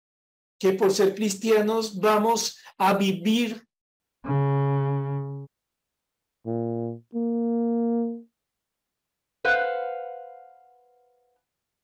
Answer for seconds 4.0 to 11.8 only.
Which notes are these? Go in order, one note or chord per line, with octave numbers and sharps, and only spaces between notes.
C#3
A#2
A#3
B4 C5 F5 F#5